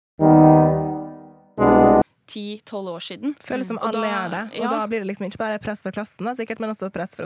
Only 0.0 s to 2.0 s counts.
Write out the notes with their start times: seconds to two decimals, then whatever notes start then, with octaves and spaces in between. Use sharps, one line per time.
0.20 D#2 D#3 G3 B3 D#4
1.58 C2 B2 G#3 B3 D4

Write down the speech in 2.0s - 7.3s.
10-12 år siden. Føles som alle da- gjør det. Og ja. da blir det liksom ikke bare press fra klassen, da, sikkert, men også press fra